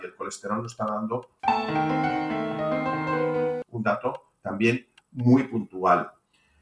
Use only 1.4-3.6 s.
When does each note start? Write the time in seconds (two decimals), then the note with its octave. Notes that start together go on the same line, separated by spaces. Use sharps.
1.43 G5
1.48 A3 A5
1.68 D#3
1.75 G5
1.89 C4
2.04 F#5
2.09 D#3
2.30 A3 E5
2.51 D#3
2.59 D#5
2.71 C4
2.86 C5
2.93 D#3
3.07 C5
3.12 B3 B4
3.34 B3